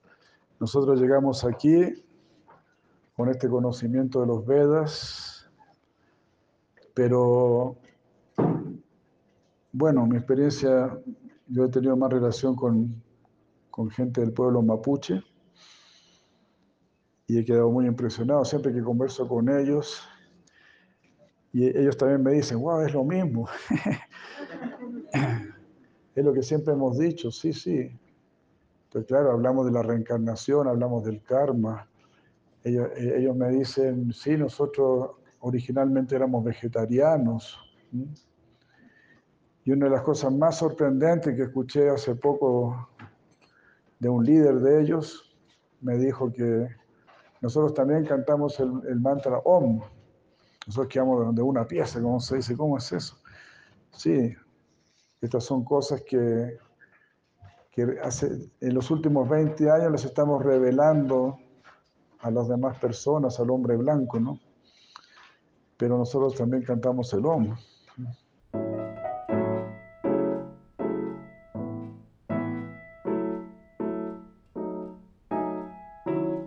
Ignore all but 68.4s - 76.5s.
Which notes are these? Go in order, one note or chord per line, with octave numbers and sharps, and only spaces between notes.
A2 F#3 A3 C#4 E4 E5
D#5
E5
E5
D#5 F#5
A2 F#3 A3 C#4 E4 E5
C#3 F#3 A3 C#4 E4
C#3 F#3 A3 C#4 E4 E5
A2 E3 B3
A2 E3 B3 E5
F#3 A3 E4
F#3 A3 E4
F#3 A3 D#4
F#3 A3 D#4 E5 G#5
D#3 F#3 C#4 E4